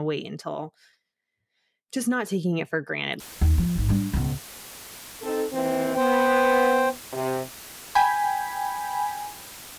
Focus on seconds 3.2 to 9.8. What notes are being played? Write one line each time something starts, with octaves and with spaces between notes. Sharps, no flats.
D#2
F3
A1 G#2
G3 D4
C#2 B2
C4 D#4 A4
D#2 E3 C4
B3 C5 G5
C3
G5 G#5 B5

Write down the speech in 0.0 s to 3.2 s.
to wait until just not taking it for granted.